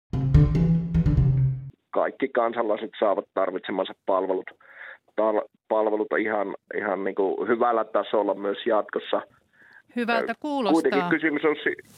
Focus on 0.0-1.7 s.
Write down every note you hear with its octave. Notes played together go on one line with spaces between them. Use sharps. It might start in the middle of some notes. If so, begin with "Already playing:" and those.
C3
D3
E3
E3
D3
C3